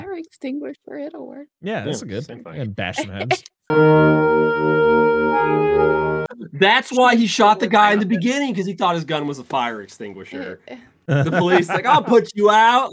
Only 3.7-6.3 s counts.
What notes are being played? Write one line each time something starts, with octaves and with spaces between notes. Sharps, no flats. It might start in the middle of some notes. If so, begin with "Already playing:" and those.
Already playing: D#3 A#4
D#2
D#2
D#2
D#2
D#2
D#2 G#4
D#2
A#4
D#3